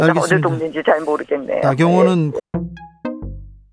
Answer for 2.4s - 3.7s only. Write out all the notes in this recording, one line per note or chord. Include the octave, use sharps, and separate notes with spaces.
C2 E3 F3
G#5
B3 D#4 C5
G1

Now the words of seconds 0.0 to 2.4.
어느 알겠습니다. 동네인지 잘 모르겠네요. 나경원은 네, 네.